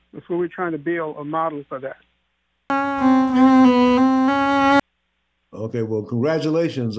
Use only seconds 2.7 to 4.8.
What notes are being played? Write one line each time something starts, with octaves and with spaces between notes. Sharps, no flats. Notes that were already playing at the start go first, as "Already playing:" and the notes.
Already playing: C#4
C4
C4
B3
C4
C#4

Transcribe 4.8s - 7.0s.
Okay, well, congratulations.